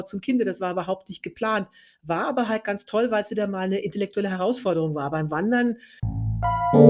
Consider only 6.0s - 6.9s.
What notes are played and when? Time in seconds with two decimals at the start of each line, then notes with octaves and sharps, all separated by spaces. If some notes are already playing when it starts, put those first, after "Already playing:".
6.03 A1
6.43 F5 B5
6.73 D3 A#3 C4 G#4 A4 D5